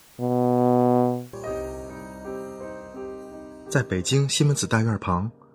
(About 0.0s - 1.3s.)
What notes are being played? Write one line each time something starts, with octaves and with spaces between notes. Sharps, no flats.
B2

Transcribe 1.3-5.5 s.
在北京西门子大院旁，